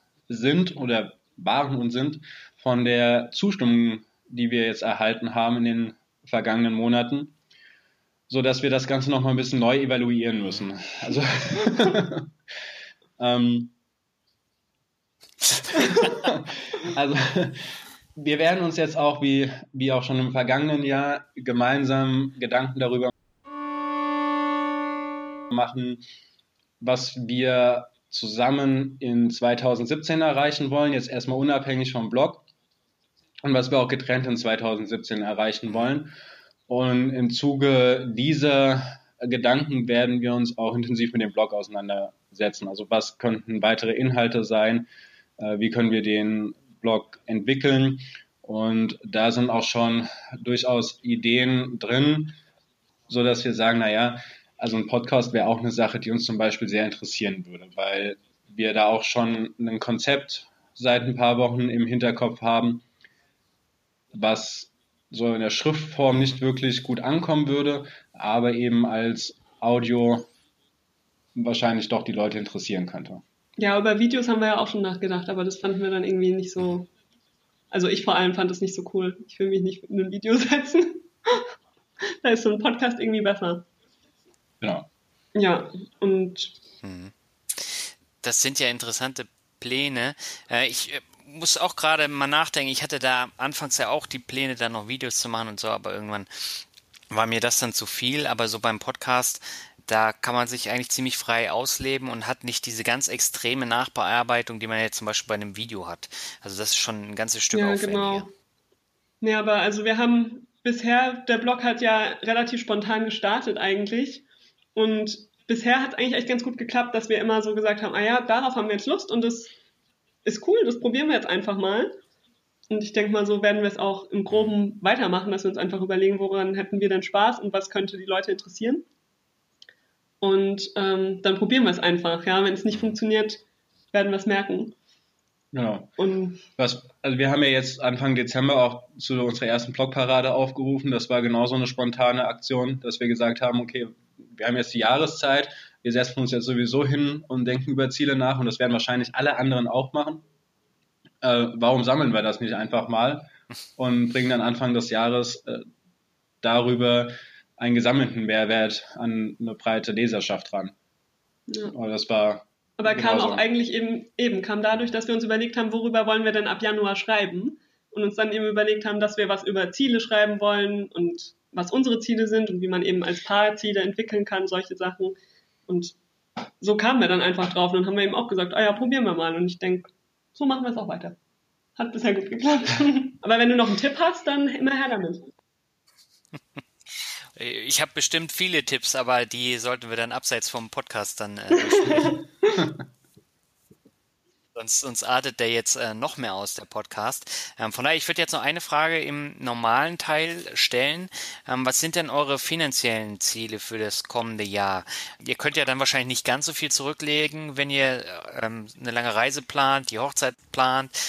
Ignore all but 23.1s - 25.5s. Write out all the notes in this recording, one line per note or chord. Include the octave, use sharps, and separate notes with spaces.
D4 C#5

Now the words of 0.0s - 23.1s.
sind oder waren und sind von der Zustimmung, die wir jetzt erhalten haben in den vergangenen Monaten, so dass wir das Ganze noch mal ein bisschen neu evaluieren müssen. Also ähm, also wir werden uns jetzt auch wie wie auch schon im vergangenen Jahr gemeinsam Gedanken darüber